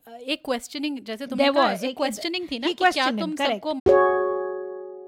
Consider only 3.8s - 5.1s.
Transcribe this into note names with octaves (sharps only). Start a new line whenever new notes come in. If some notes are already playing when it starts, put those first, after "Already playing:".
F#4 G#4 C#5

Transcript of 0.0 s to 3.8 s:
एक क्वेश्चनिंग जैसे तुमने कहा एक क्वेश्चनिंग थी ना कि क्या तुम correct, सबको correct,